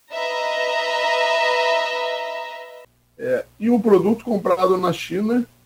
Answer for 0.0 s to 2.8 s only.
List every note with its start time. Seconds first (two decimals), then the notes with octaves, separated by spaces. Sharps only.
0.12 B4 D#5 E5 A#5